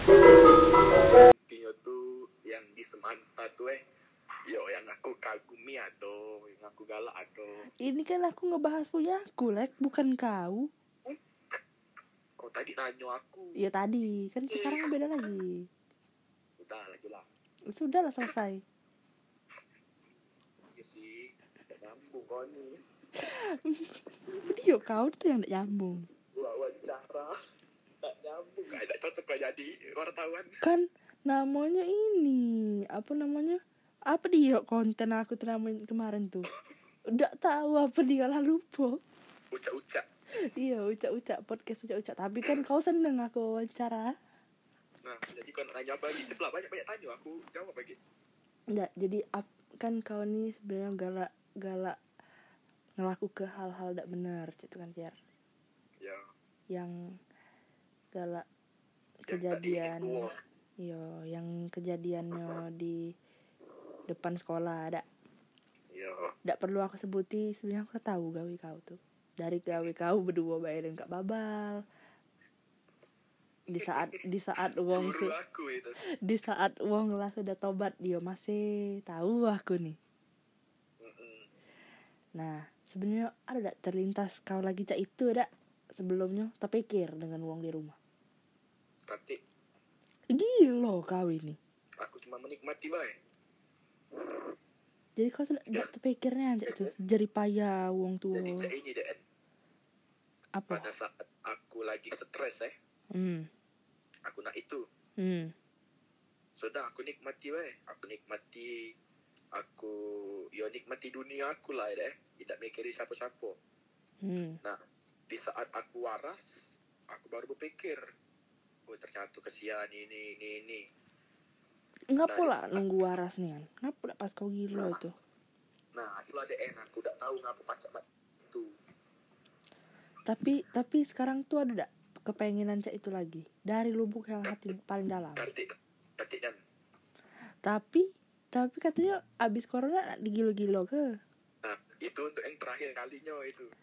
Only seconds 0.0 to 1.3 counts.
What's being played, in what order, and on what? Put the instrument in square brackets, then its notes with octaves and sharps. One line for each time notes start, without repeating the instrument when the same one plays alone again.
[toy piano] F4 G4 C#5 D5
E4 F#4 A#4 B4 D5 B5
D#4 A#4 D#6
F#4 B5 D6 E6
F#4 C#5 E5
F4 A#4 B4 E5 F#5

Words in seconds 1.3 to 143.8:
intinya tuh yang di Semanta tuh eh. Yo yang aku kagumi atau yang aku galak atau ini kan aku ngebahas punya aku lek bukan kau. Kau tadi nanya aku. Ya tadi. Kan sekarang beda lagi. Udah lagi lah. Sudah lah selesai. Iya sih tidak nyambung kau nih video kau tuh yang tidak nyambung. Wawancara. Tak nyambung. Tidak cocok kau jadi wartawan. Kan namanya ini apa namanya? Apa dia konten aku namanya kemarin tuh? Udah tahu apa dia lah lupa ucap-ucap iya ucap-ucap podcast ucap-ucap tapi kan kau seneng aku wawancara. Nah jadi kau nak tanya apa lagi? Ceplah banyak-banyak tanya. Aku jawab lagi. Enggak, jadi ap- kan kau nih sebenarnya galak galak ngelaku ke hal-hal tidak benar gitu kan Jar? Ya. Yang galak kejadian itu iya yang kejadiannya di depan sekolah ada tidak perlu aku sebuti sebenarnya aku tahu gawe kau tuh. Dari gawe kau berdua bayarin kak babal. Di saat di saat uang itu. di saat uang lah sudah tobat dia masih tahu aku nih. Nah sebenarnya ada tak terlintas kau lagi cak? Itu ada sebelumnya terpikir dengan uang di rumah. Tapi gila kau ini. Aku cuma menikmati baik jadi kau sudah tidak terpikirnya aja tuh jeri payah uang tuh jadi cak ini deh apa? Pada saat aku lagi stres eh. Hmm. Aku nak itu. Hmm. Sudah aku nikmati weh aku nikmati aku yo nikmati dunia aku lah deh. Tidak mikirin siapa-siapa. Hmm. Nah di saat aku waras aku baru berpikir oh ternyata kesian ini ini ini. Enggak Nice. pula nunggu waras nih kan? Ngapa pula pas kau gila itu nah itu ada enak aku udah tahu ngapa pacak mat itu Tapi tapi sekarang tuh ada gak kepengenan cak itu lagi? Dari lubuk yang hati paling dalam. Dan Tapi Tapi katanya abis corona digilo-gilo ke. nah itu untuk yang terakhir kalinya itu